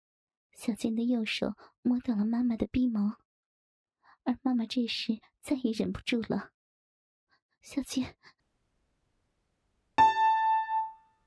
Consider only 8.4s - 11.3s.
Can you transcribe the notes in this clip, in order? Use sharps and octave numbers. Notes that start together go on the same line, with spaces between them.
A5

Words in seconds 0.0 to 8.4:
小健的右手摸到了妈妈的鼻毛，而妈妈这时再也忍不住了：“小健，